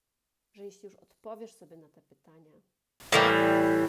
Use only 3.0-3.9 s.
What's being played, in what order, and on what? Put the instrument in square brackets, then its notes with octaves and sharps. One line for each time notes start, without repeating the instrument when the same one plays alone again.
[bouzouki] A2 E3 G3 A#3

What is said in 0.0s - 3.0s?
że jeśli już odpowiesz sobie na te pytania,